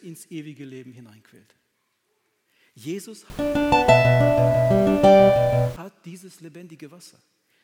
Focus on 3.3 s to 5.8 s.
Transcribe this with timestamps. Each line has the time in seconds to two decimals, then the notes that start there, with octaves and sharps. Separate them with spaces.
3.39 D4
3.55 D4
3.72 B3 A5
3.88 B2 E5 A5
4.05 B2
4.20 D4
4.38 B2
4.54 B2
4.71 G3
4.87 D4
5.03 G3 D5 G5
5.19 B2
5.36 B2
5.53 B2